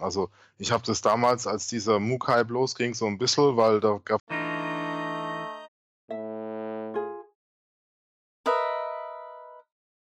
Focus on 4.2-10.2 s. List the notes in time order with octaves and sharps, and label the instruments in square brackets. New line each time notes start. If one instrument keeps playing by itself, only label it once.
[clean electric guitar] E3 D#4 F4 [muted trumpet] A3 [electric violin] D4 [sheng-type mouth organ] D#5 A#5 G6
[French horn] A2 [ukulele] E5
[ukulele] F4 G#4
[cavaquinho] A#4 B4 D#5 E5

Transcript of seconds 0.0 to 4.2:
Also ich habe das damals, als dieser MOOC-Hype losging, so ein bisschen, weil da gab